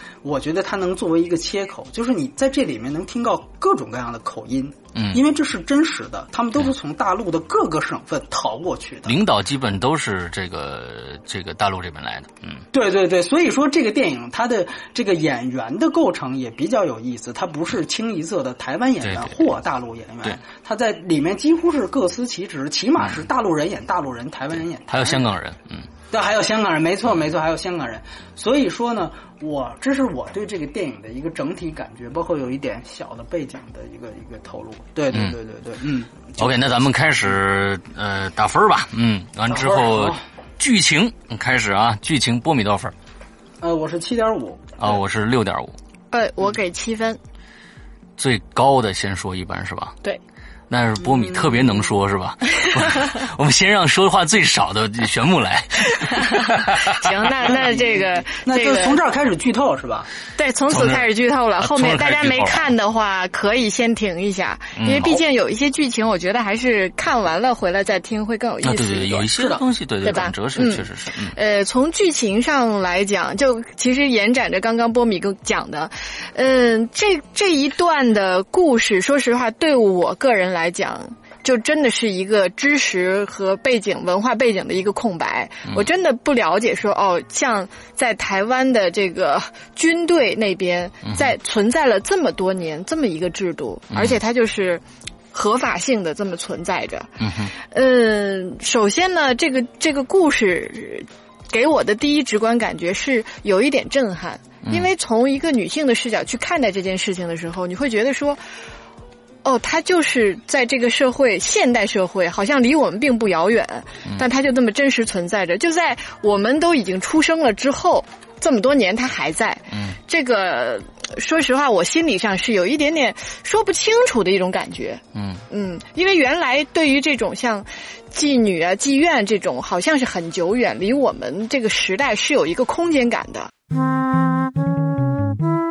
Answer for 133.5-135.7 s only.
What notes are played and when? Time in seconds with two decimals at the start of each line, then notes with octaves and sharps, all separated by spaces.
133.71 D#3 C4
134.13 E3
134.56 D#3 C#4
134.66 E3
134.77 D#3
134.98 C3
135.18 G#2
135.39 D#3 E4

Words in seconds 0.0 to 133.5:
我觉得它能作为一个切口，就是你在这里面能听到各种各样的口音，嗯。因为这是真实的，他们都是从大陆的各个省份逃过去的。领导基本都是这个这个大陆这边来的，嗯。对对对，所以说这个电影它的这个演员的构成也比较有意思，它不是清一色的台湾演员或大陆演对。员，他在里面几乎是各司其职，起码是大陆人演大陆人，台湾人演台还有香港人，嗯对，还有香港人，没错没错，还有香港人。所以说呢，我这是我对这个电影的一个整体感觉，包括有一点小的背景的一个一个透露。对对对对对，嗯。，OK，那咱们开始呃打分吧，嗯，完之后 剧情开始啊，剧情波米多少分呃，我是七点五啊？我是六点五，呃，我给七分。最高的先说一般是吧？对，那是波米特别能说，是吧？我们先让说话最少的玄木来。行，那那这个 那就从这儿开始剧透是吧？对，从此开始剧透了。啊后面大家没看的话，可以先停一下，嗯因为毕竟有一些剧情，我觉得还是看完了回来再听会更有意啊，思对对对，有一。些东西，对对吧转折是嗯确实是，嗯呃，从剧情上来讲，就其实延展着刚刚波米跟讲的，嗯、这这一段的故事，说实话，对我个人来讲，就真的是一个知识和背景、文化背景的一个空白。我真的不了解说，哦，像在台湾的这个军队那边，在存在了这么多年这么一个制度，而且它就是。合法性的这么存在着，嗯哼，嗯，首先呢，这个这个故事给我的第一直观感觉是有一点震撼，因为从一个女性的视角去看待这件事情的时候，你会觉得说，哦，他就是在这个社会，现代社会好像离我们并不遥远，但他就这么真实存在着，就在我们都已经出生了之后，这么多年他还在。嗯，这个说实话，我心理上是有一点点说不清楚的一种感觉。嗯嗯，因为原来对于这种像妓女啊、妓院这种，好像是很久远，离我们这个时代是有一个空间感的。